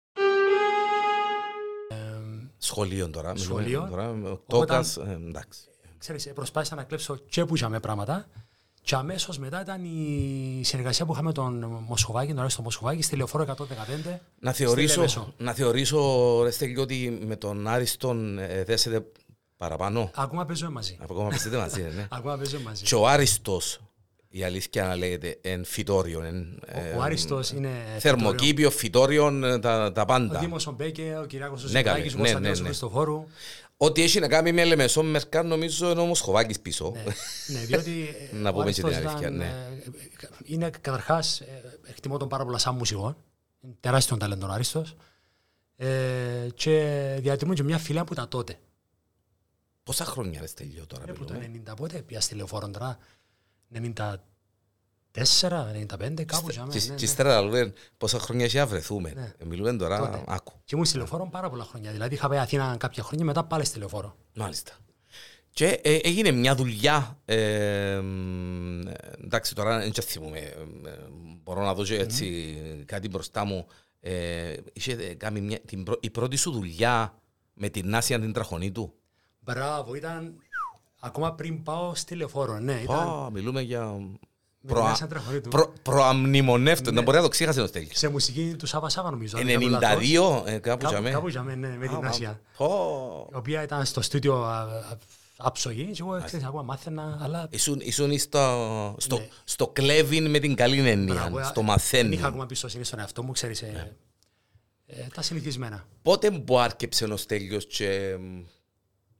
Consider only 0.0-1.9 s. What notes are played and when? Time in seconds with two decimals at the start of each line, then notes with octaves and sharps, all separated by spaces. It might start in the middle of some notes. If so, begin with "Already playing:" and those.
0.17 G4
0.49 G#4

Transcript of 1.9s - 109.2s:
Σχολείο τώρα. μιλούμε Σχολείο. Τώρα, ο Οπότε- Τόκας, ε, εντάξει. ξέρεις, ε, προσπάθησα να κλέψω και που είχαμε πράγματα. Και αμέσως μετά ήταν η συνεργασία που είχαμε με τον Μοσχοβάκη, τον Άριστο Μοσχοβάκη, στη λεωφόρο 115. Να στη Λεμεσό. θεωρήσω, να θεωρήσω ρε Στέλιο, ότι με τον Άριστον ε, δέσετε παραπάνω. Ακόμα παίζουμε μαζί. Ακόμα πιστεύετε μαζί, ναι. Ακόμα παίζουμε μαζί. Και ο Άριστος, η αλήθεια να λέγεται, εν φυτόριο. Εν, ε, Ο Άριστος είναι Θερμοκήπιο, φυτόριο, ε, τα, τα Ο πάντα. Δήμος ο Μπέκε, ο Κυριάκος ο Ναι, καλέ, Ζητάκης, ο ναι, Κωνσταντίνος ναι, ο ναι. Χριστοφόρου. Ό,τι έχει να κάνει με Λεμεσό Μερκά, νομίζω είναι όμως Χοβάκης πίσω. Ναι, ναι, διότι ε, Να ο πούμε και την Άριστος αλήθεια, ήταν, ναι. ε, Είναι καταρχάς, ε, εκτιμώ τον πάρα πολλά σαν μουσικό. Είναι τεράστιο ταλέντο ο Άριστος. Ε, και διατηρούμε και μια φιλία που ήταν τότε. Πόσα χρόνια ρε Στέλιο τώρα Ε, που το μιλούμε. 90 πότε πια στη λεωφόρο τώρα. 94, 95 κάπου για Και- μένα. Και ύστερα λέμε πόσα χρόνια έχει να βρεθούμε. Ναι. Ε, Μιλούμε τώρα, Τότε. άκου. Και ήμουν στη λεωφόρο πάρα πολλά χρόνια. Δηλαδή είχα πάει Αθήνα κάποια χρόνια μετά πάλι στη λεωφόρο. Μάλιστα. Και ε, έγινε μια δουλειά. Ε, μ, ε, εντάξει, τώρα δεν θυμούμαι. ε, ε, μπορώ να δω και έτσι κάτι μπροστά μου. Ε, είχε ε, κάνει μια, την, πρω- η πρώτη σου δουλειά με την Νάσια την τραχονίτου. Μπράβο, ήταν ακόμα πριν πάω στη λεωφόρο. Ναι, ήταν Α, μιλούμε για. Την Προα, Νάσια Τραχονίτου. προ, προαμνημονεύτο. Να μπορεί να το ξέχασε ο Στέλιος. σε μουσική του Σάβα Σάβα νομίζω. αν δεν κάνω λάθος. 92, ε, κάπου για Κάπου, μέ. κάπου για μένα, ναι, με την Α, Άσια. πω. Η οποία ήταν στο στούντιο α, α, άψογη και εγώ ξέρεις, ακόμα μάθαινα, αλλά Ήσουν, ήσουν στο, στο, Ναι. στο κλέβιν με την καλή έννοια, Μπράβο, ε, στο Δεν μαθαίνει. είχα ακόμα πιστοσύνη στον εαυτό μου, ξέρεις, ε, Ναι. ε, τα συνηθισμένα. Πότε που άρκεψε ο Στέλιος και μ,